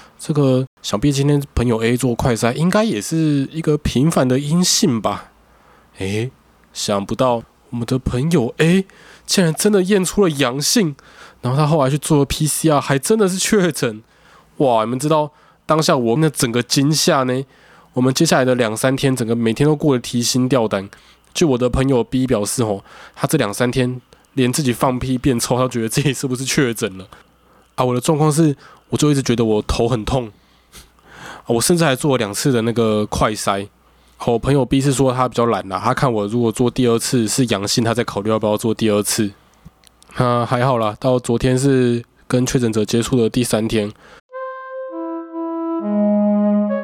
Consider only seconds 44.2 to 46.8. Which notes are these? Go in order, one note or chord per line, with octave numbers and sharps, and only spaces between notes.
C5
E4
E4
G#3
C#5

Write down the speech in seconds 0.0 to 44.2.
这个想必今天朋友 A 做快筛，应该也是一个平凡的阴性吧？诶，想不到我们的朋友 A 竟然真的验出了阳性，然后他后来去做了 PCR，还真的是确诊。哇，你们知道当下我们的整个惊吓呢？我们接下来的两三天，整个每天都过得提心吊胆。据我的朋友 B 表示，哦，他这两三天 连自己放屁变臭，他觉得自己是不是确诊了啊？我的状况是，我就一直觉得我头很痛，我甚至还做了两次的那个快筛。我朋友 B 是说他比较懒啦，他看我如果做第二次是阳性，他再考虑要不要做第二次。啊，还好啦，到昨天是跟确诊者接触的第三天。